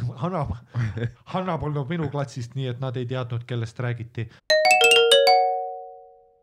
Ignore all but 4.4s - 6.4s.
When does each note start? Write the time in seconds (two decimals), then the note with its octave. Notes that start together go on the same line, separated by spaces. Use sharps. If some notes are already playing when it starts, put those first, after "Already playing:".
4.50 D#5
4.65 F#5
4.71 E7
4.81 A#4 E7
4.91 A#4 F7
5.12 C#5 F#7
5.27 F#5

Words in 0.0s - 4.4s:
Hanna, Hanna polnud minu klassist, nii et nad ei teadnud, kellest räägiti.